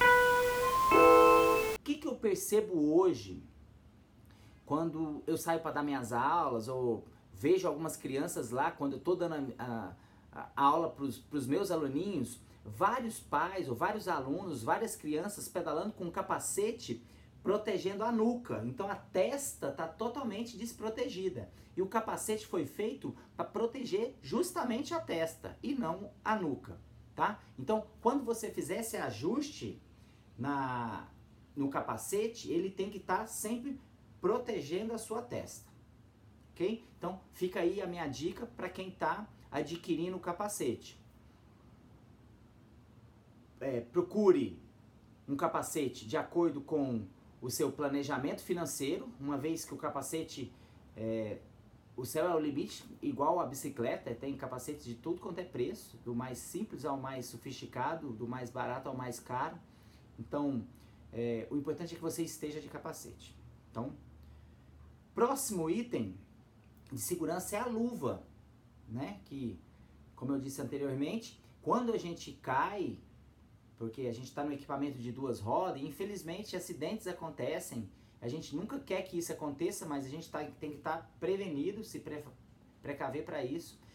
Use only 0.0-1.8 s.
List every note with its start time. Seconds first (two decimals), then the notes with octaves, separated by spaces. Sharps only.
0.01 B4
0.63 C6
0.91 E4 G4 A4 B4